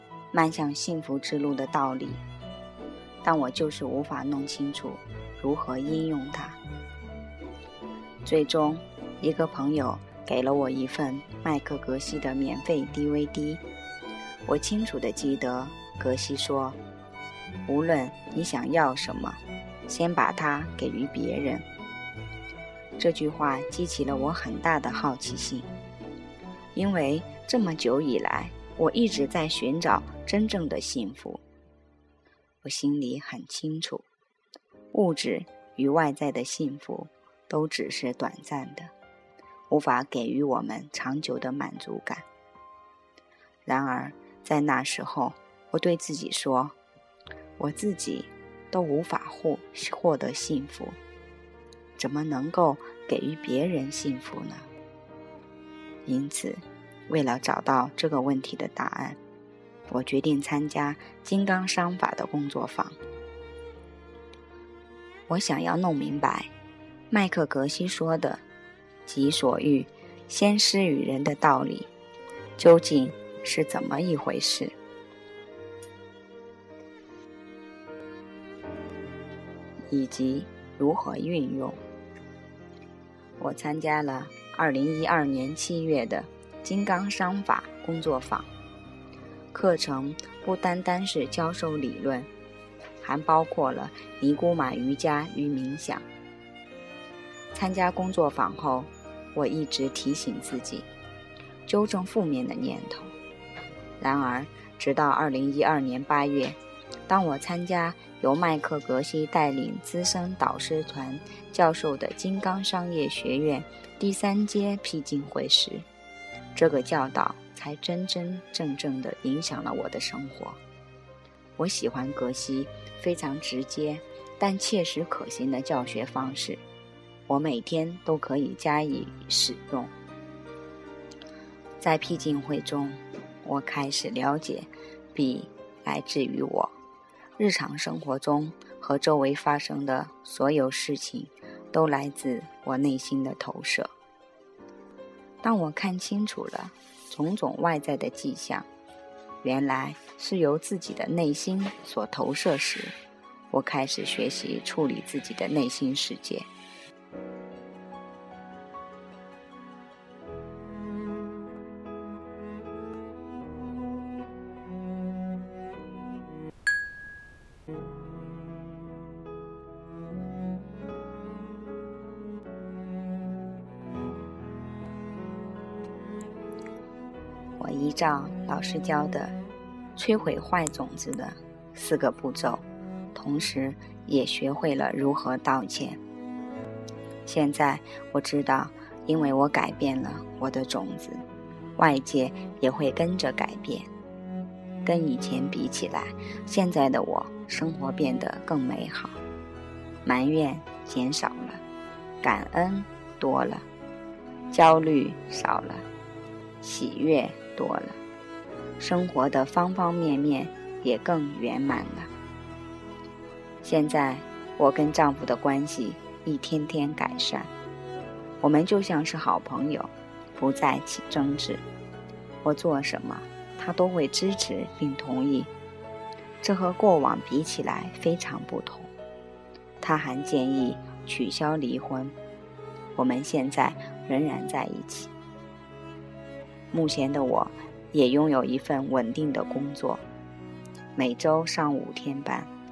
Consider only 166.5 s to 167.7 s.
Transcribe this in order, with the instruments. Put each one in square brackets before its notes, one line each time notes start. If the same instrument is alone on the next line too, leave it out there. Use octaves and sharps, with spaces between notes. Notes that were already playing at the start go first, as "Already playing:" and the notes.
[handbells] G#6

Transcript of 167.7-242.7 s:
依照老师教的摧毁坏种子的四个步骤，同时也学会了如何道歉。现在我知道，因为我改变了我的种子，外界也会跟着改变。跟以前比起来，现在的我生活变得更美好，埋怨减少了，感恩多了，焦虑少了，喜悦。多了，生活的方方面面也更圆满了。现在我跟丈夫的关系一天天改善，我们就像是好朋友，不再起争执。我做什么，他都会支持并同意，这和过往比起来非常不同。他还建议取消离婚，我们现在仍然在一起。目前的我，也拥有一份稳定的工作，每周上五天班，